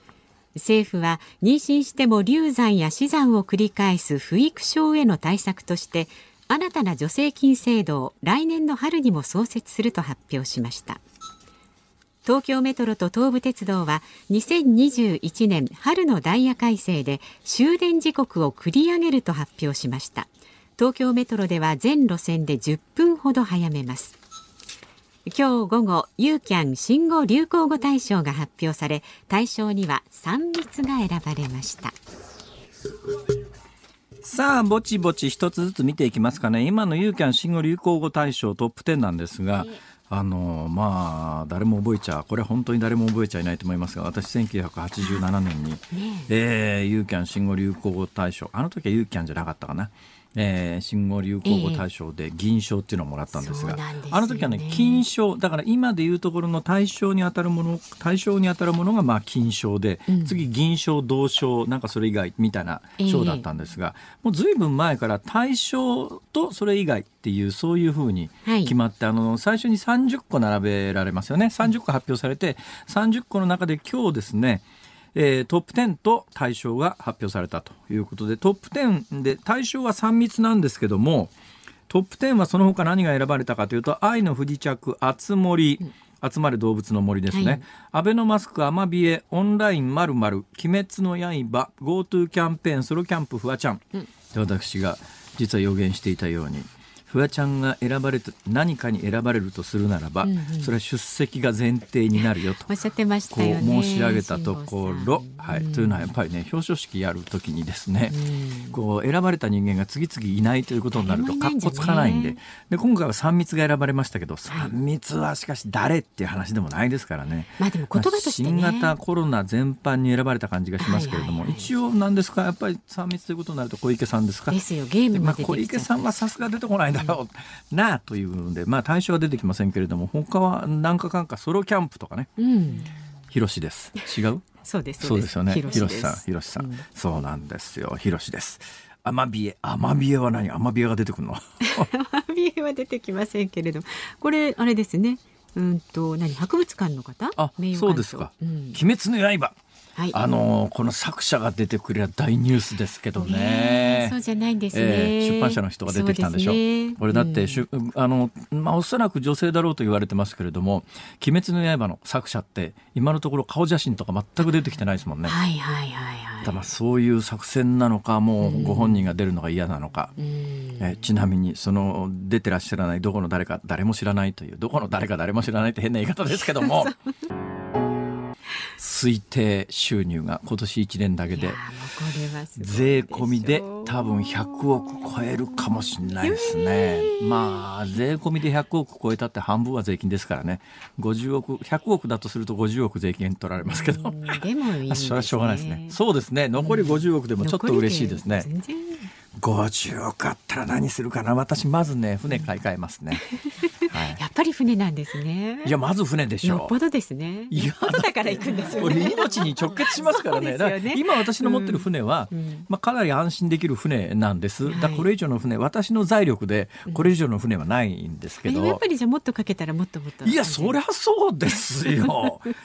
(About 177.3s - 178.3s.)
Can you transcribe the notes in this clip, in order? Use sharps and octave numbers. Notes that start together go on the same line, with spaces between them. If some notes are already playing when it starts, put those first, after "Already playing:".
Already playing: G#1 F#2 C#3 F#4
B1 B2 G#4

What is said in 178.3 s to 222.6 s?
推定収入が今年1年だけで 税込みで多分100億超えるかもしれないですね。まあ税込みで100億超えたって半分は税金ですからね。50億100億だとすると50億税金取られますけど。でもいい、ね、 それはしょうがないですね。そうですね。残り50億でもちょっと嬉しいですね。全然50億あったら何するかな。私まずね船買い替えますね、はい、やっぱり船なんですね。いやまず船でしょ。うよっぽどですね。いやだから行くんですよ、ね、命に直結しますからね。ね。今私の持ってる船は、うん、まあ、かなり安心できる船なんです、だこれ以上の船私の財力でこれ以上の船はないんですけど、うん、やっぱりじゃもっとかけたらもっともっといやそりゃそうですよ。